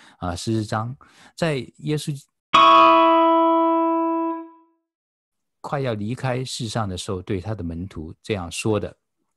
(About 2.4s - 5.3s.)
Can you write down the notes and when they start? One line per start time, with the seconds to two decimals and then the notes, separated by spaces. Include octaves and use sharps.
2.54 E4 C#6 D#6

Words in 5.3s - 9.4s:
快要离开世上的时候，对他的门徒这样说的。